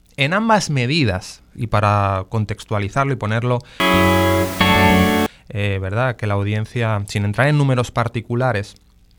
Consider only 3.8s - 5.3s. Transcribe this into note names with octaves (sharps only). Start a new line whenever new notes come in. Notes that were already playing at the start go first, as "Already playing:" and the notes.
Already playing: F#3 C#4 E4 G#4 C#5
F#2
F#2 A3 D4 F#4 C#5
F#2
F#2